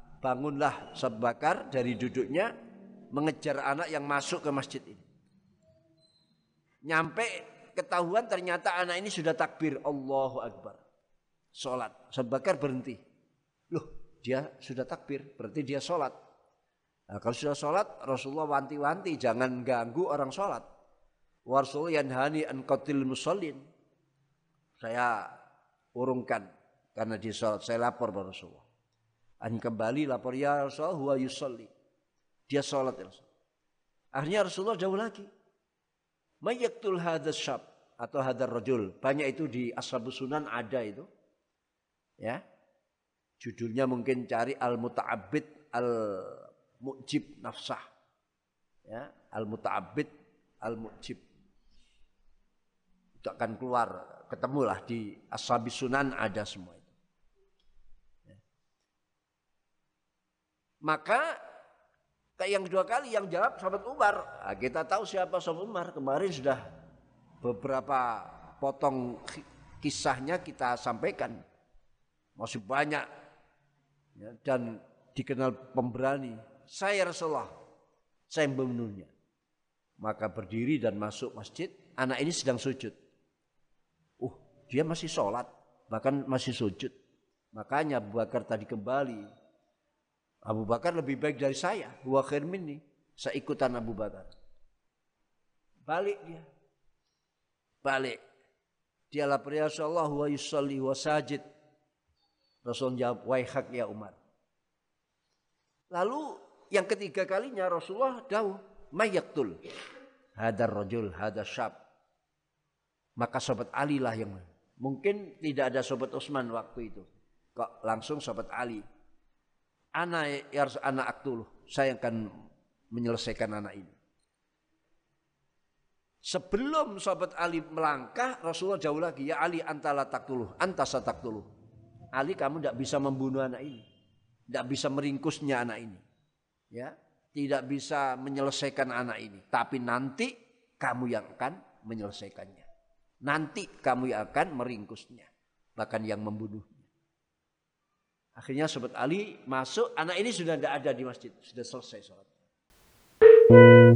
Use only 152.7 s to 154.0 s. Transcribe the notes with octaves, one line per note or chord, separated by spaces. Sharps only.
A4 A#4
A#2 B4